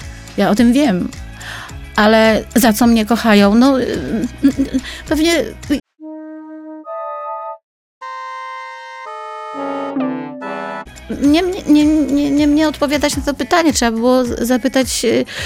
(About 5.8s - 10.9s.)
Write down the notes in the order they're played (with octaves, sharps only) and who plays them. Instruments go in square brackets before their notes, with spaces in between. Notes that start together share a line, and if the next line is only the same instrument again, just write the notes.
[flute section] D#4
D5 E5 A5 D#6
[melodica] C5 A#5 C6
A4 D#5
[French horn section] F#2 C3 C#4
[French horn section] D3 E3 [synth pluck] C4 D5
[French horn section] E2 G3 [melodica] B4 E5 A5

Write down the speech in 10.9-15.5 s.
nie, nie, nie, nie mnie odpowiadać na to pytanie. Trzeba było zapytać y,